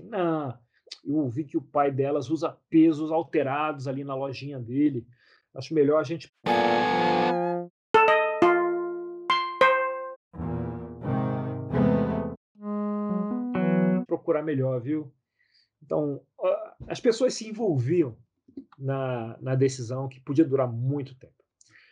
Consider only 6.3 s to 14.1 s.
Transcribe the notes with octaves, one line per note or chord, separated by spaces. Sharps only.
A#2 B3 A4 G#5
F3
A4
D#5
F4
C6
C5
E2 A#2
G#2 C3 D#3
E2 C3 G#3 A3 B3
G#3
F#3
B3
E3 F#3